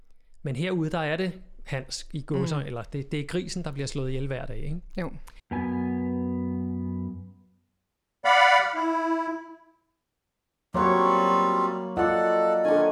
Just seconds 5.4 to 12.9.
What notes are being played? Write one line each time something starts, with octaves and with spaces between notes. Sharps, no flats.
F#2 B3 G#5
D5 F5 F#5 B5
E4
F#3 G3 A#3 C4 F4 C#5 F#5
F4 A4 D5 D#5 F#5
D3 D#3 C#4 G#5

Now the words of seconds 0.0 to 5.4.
Men herude, der er det Hans i gåser, mm. eller det, det er grisen, der bliver slået ihjel hver dag. Ikke? Jo.